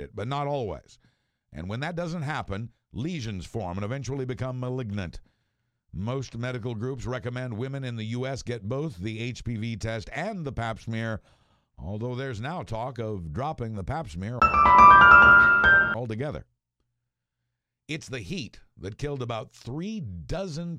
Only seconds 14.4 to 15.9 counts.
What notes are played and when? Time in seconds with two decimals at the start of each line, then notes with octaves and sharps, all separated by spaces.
14.42 E6
14.54 D6
14.66 B5
14.78 D6
14.90 G6
15.01 F6
15.11 E6
15.22 F6
15.64 G6